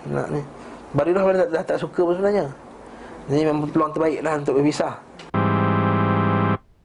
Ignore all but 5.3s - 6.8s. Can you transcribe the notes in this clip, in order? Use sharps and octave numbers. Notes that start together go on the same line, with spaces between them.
G#2 E3 G3 C4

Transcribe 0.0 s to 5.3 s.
nak, ni. Baridah dah, dah tak suka pun sebenarnya. Jadi memang peluang terbaik lah Untuk berpisah